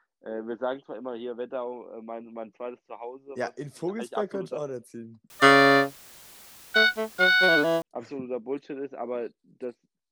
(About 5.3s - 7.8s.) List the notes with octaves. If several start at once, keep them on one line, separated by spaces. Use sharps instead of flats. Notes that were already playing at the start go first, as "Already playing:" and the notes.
C#3 D5
A3 F#5
A3
F#3 F#5
F#3
E3
D3
E3